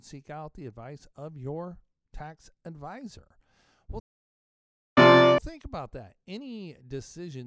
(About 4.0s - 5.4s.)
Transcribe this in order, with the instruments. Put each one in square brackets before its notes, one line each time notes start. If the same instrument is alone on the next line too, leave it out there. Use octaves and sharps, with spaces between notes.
[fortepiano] C3 F3 C6 [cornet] D5